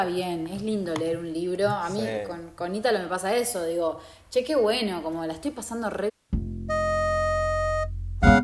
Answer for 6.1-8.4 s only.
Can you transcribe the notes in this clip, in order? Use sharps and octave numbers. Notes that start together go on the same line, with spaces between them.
F1
D#5
C#3 G#3 B3 F5 F#5